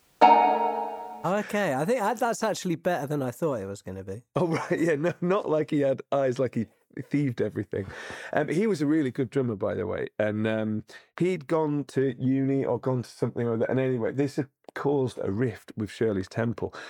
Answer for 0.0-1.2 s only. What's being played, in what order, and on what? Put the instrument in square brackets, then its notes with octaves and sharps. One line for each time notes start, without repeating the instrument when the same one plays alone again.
[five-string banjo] A3 A#4 F#5 G#5 A#5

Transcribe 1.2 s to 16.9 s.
Oh, okay. I think that's actually better than I thought it was going to be. Oh right, yeah, no, not like he had eyes, like he thieved everything. Um, he was a really good drummer, by the way, and um, he'd gone to uni or gone to something or other. And anyway, this caused a rift with Shirley's Temple,